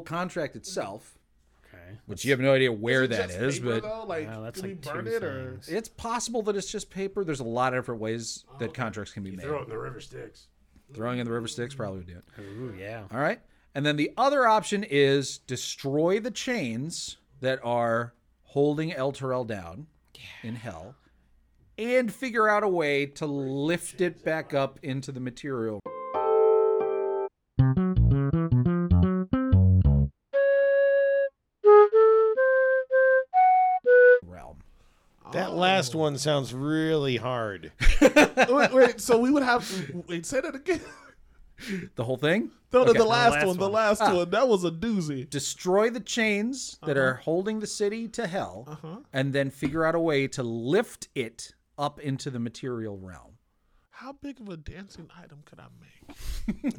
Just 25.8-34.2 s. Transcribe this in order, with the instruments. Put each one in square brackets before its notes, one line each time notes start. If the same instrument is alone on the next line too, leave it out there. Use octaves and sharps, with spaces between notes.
[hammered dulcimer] C5
G4 A4 D#5
G4
[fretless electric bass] C3
F#3
A#1
C#3
E3
B2
F3
F2
F#3
C4
F#2
C#2
[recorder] C#5
[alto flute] G#4
A4
C5
C5
F#5
B4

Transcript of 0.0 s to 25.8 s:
contract itself, Okay. which you have no idea where that Just is, paper, but though? like, Wow, that's can like we burn it or? it's possible that it's just paper. There's a lot of different ways that oh. contracts can be made. Throw it in the river Styx. Throwing in the river Styx probably would do it. Ooh, yeah. All right. And then the other option is destroy the chains that are holding Elturel down in hell and figure out a way to lift it back up into the material